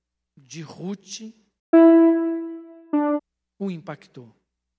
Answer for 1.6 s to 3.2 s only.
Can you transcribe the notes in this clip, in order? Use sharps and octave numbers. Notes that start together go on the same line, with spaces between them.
E4
D4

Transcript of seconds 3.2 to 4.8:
o impactou.